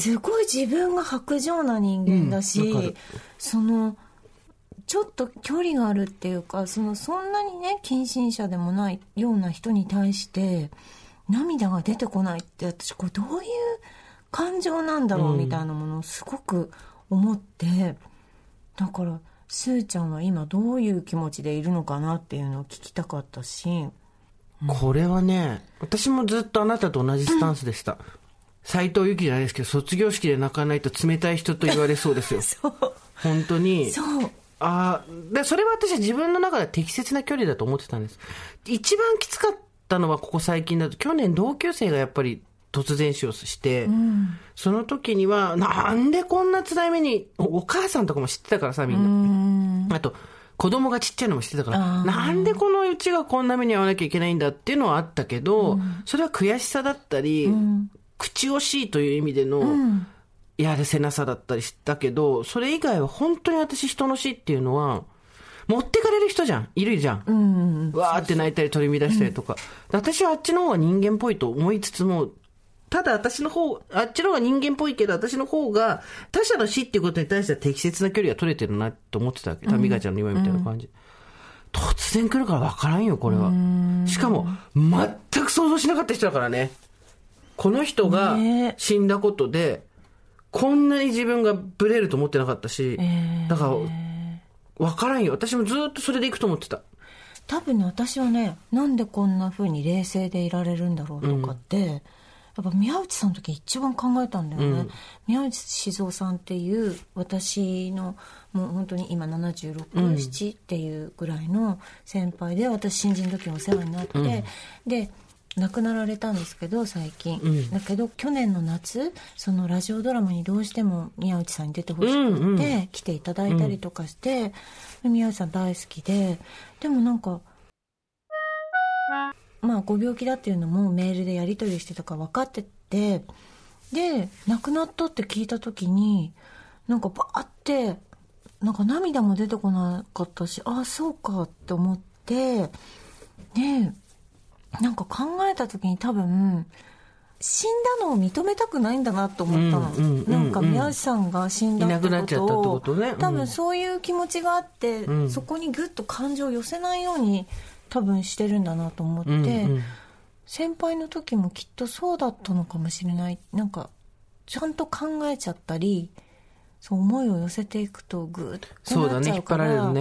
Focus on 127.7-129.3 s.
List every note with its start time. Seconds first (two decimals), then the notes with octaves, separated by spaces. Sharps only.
128.32 D#5
128.74 F#5
129.11 C#4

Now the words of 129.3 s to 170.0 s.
まあご病気だっていうのもメールでやり取りしてたから分かっててで亡くなったって聞いた時になんかバーってなんか涙も出てこなかったしああそうかって思ってでなんか考えた時に多分死んだのを認めたくないんだなと思ったの、うんうんうんうんなんか宮内さんが死んだってことね。うん。多分そういう気持ちがあって、ん。そこにグッと感情を寄せないように多分してるんだなと思って、うんうん。先輩の時もきっとそうだったのかもしれない。なんかちゃんと考えちゃったりそう思いを寄せていくとグーッとなっちゃうから。そうだね。